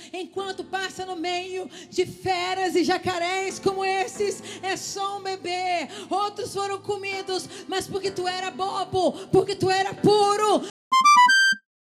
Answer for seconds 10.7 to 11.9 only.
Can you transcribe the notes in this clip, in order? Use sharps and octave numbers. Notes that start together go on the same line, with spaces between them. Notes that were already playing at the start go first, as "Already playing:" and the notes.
C6
D6
B5
G6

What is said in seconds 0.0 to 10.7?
enquanto passa no meio de feras e jacarés como esses. É só um bebê. Outros foram comidos, mas porque tu era bobo, porque tu era puro,